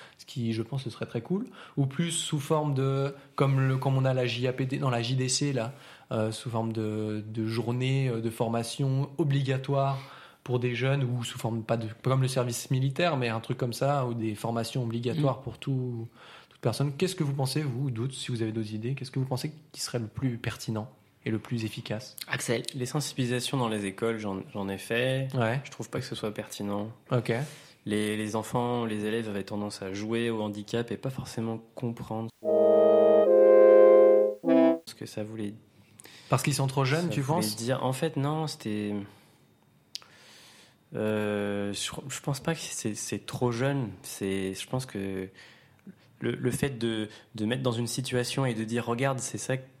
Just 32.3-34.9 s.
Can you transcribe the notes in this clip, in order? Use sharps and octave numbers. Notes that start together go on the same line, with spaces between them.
A2 G#3 A#4 D#5
G#3 F4 G4 C5
E3 C4